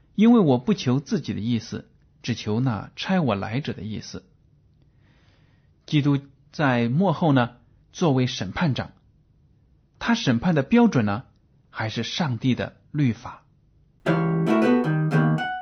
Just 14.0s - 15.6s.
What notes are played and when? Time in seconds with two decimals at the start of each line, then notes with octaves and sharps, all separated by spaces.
14.06 C#2 E3 G3 C#5 F5 C6
14.46 A3 E4 F#4 A#4 E5
14.62 B3 D4 F#4 G4 A4 B4
14.84 D#3 G3
15.11 D#2 B2 D#3 G3 A3 A#3
15.38 F#5